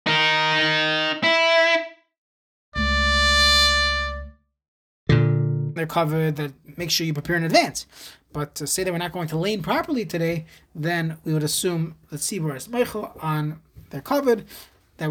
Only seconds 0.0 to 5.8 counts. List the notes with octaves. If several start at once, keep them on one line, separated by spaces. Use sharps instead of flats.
D#4 A#4
E4
C#2 A3 D5
A#2 D3